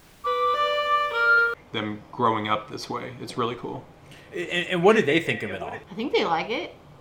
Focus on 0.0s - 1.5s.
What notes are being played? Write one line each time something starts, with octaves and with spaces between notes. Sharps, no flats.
B4 D6
D5
D6
D6
A#4 F6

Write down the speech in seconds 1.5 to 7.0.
them growing up this way it's really cool And, and what did they think of it all? I think they like it.